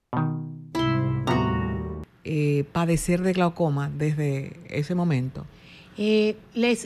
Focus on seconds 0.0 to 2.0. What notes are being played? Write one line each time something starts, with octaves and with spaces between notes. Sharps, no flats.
B2 D#3
C2 G#2 E4 C6
D#2 A2 C3 F3 G3 B3 F#4 A#5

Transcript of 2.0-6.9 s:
eh, padecer de glaucoma desde ese momento? Eh, les,